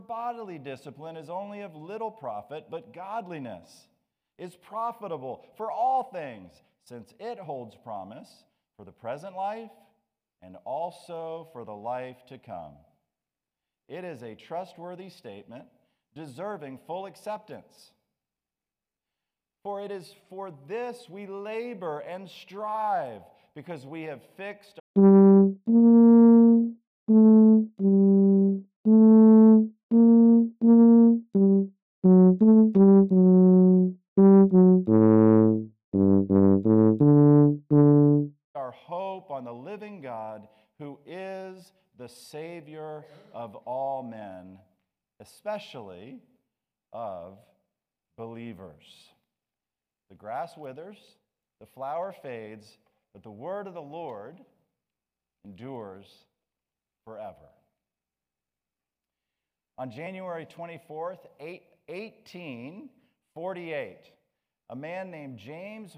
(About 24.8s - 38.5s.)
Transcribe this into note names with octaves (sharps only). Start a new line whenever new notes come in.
G3
A#3
A3
G3
A3
A#3
A#3
G3
F#3
A3
G3
F#3
G3
F#3
A2
G2
G2
A2
D3
D3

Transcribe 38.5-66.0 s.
our hope on the living God, who is the Savior of all men, especially of believers. The grass withers, the flower fades, but the word of the Lord endures forever. On January 24th, 1848, a man named James